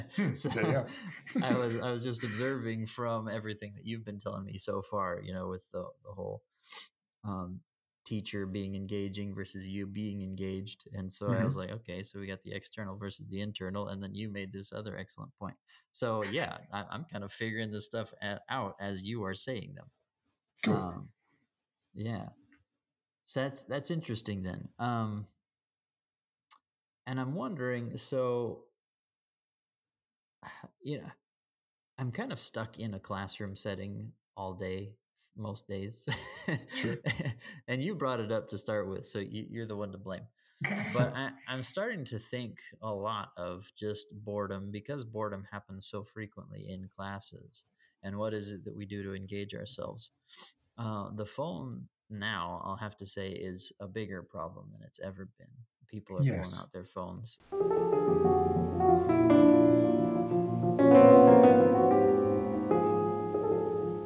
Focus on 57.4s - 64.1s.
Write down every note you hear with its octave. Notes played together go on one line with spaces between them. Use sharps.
G4
F3 G#4
A4
F3 G#4
D3 G#4
F2 G4
F2 F#4
F3
F2
F3
F#4
F3 F4
A#2
E4
A#2
D4
F3
A#2
A#2
A#2
F3
F3
F3
A#2
F3
A#2 C#4
B3
A#2 C4
A#2 B3
F3 A#3
G#2 B3
F3 C4
G#2 F#4
G#2 G4
G#2
G#2
G#2
G#2
F3 G#4
G#2
F3
G#2
G#2 G#4
A4
F3 G#4
G#2
F3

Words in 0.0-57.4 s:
so I was I was just observing from everything that you've been telling me so far, you know, with the the whole um, teacher being engaging versus you being engaged. And so mm-hmm. I was like, okay, so we got the external versus the internal. And then you made this other excellent point. So yeah, I, am kind of figuring this stuff out as you are saying them. Cool. Um, yeah. So that's, that's interesting then. Um, and I'm wondering, so, you know, I'm kind of stuck in a classroom setting all day most days. Sure. and you brought it up to start with, so you, are the one to blame. but I, I'm starting to think a lot of just boredom because boredom happens so frequently in classes. And what is it that we do to engage ourselves? Uh, the phone now, I'll have to say, is a bigger problem than it's ever been. People are yes. pulling out their phones